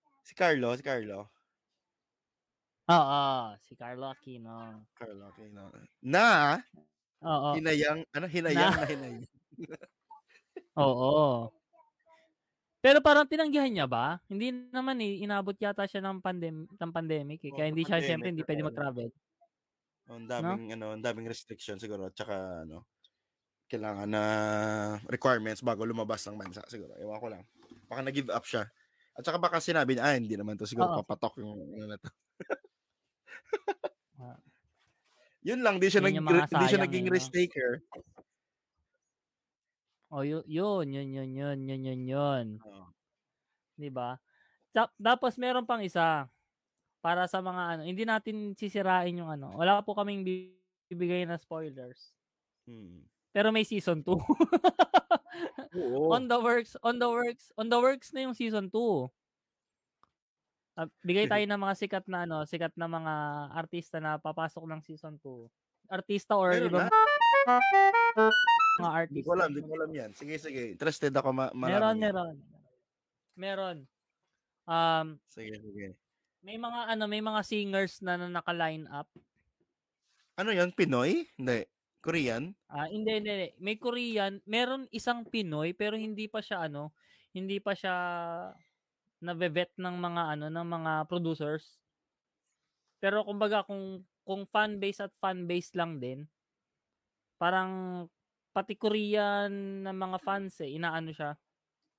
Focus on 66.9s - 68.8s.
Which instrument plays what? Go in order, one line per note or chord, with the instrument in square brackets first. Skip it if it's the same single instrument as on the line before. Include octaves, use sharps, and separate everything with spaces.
[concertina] A4
D5
A#5
C#5
B3
G5
G4
A#4
A3
F#6
A#5
E6